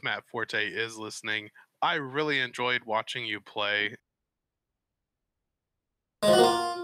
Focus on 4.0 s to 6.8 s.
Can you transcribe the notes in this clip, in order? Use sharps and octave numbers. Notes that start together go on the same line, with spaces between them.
G#3
F3
F#4
A#3
F4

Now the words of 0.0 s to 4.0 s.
Matt Forte is listening, I really enjoyed watching you play,